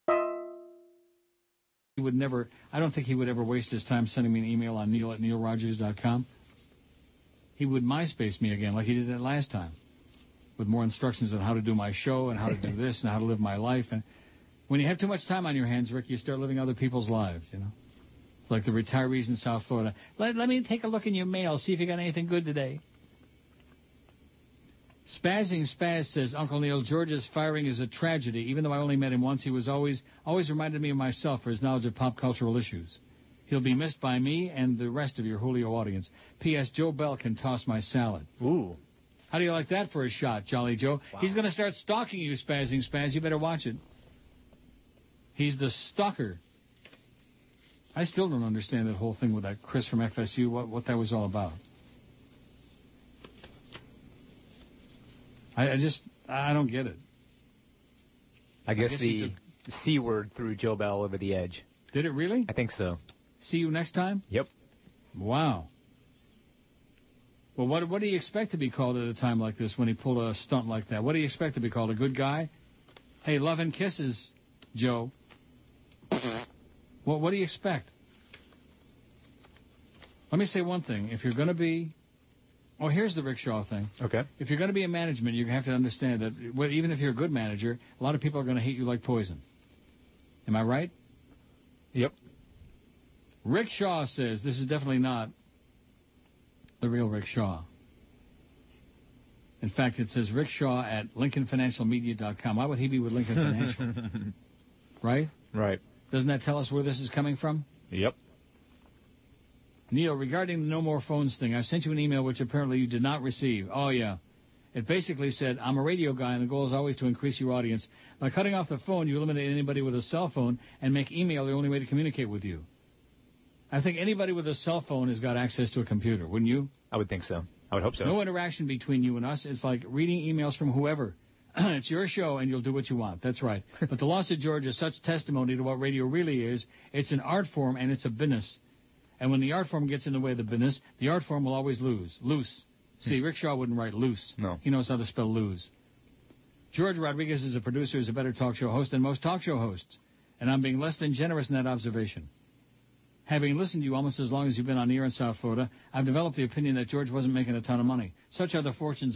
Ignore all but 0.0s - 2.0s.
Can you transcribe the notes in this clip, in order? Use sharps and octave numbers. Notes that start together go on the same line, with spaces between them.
F4 D#5 E5